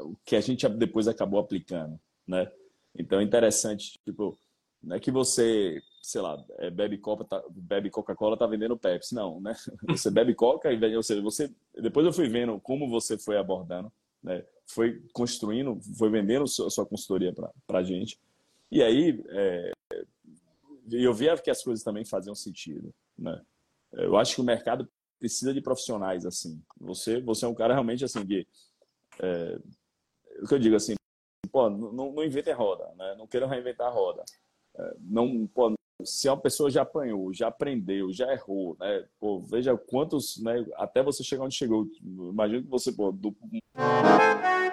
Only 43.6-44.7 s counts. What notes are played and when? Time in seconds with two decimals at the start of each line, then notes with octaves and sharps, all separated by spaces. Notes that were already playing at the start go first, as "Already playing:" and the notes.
43.77 B2 D3 C4
44.02 D3 E3 G#3 A#3 C4 D#4
44.18 A4 C5 G#5
44.42 F#4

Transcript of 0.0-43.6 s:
que a gente depois acabou aplicando, né? Então é interessante, tipo, não é que você, sei lá, é, bebe Coca, tá, bebe Coca-Cola, tá vendendo Pepsi, não, né? Você bebe Coca e ou seja, você depois eu fui vendo como você foi abordando, né? Foi construindo, foi vendendo sua, sua consultoria para gente. E aí é, eu via que as coisas também faziam sentido, né? Eu acho que o mercado precisa de profissionais assim. Você, você é um cara realmente assim que é, o que eu digo assim, pô, não, não inventem roda, né? Não queiram reinventar a roda. É, não, pô, se uma pessoa já apanhou, já aprendeu, já errou, né? Pô, veja quantos, né? Até você chegar onde chegou. Imagina que você, pô, do,